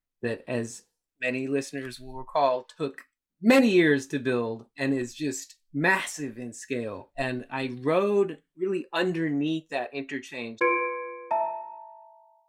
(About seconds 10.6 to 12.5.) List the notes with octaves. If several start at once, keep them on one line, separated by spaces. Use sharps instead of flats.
F4 B4 C6 G#6 C#7 D7
E5 A5 A#5